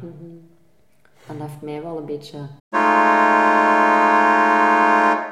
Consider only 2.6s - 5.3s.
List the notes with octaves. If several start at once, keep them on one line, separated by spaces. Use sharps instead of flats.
G#3 A3 D#4 F4 C#5